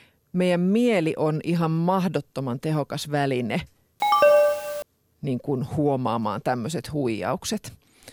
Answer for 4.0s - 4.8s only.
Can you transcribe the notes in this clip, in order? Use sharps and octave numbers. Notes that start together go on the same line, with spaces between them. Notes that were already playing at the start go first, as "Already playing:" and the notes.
G#5
D6
D5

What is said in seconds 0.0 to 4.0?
Meidän mieli on ihan mahdottoman tehokas väline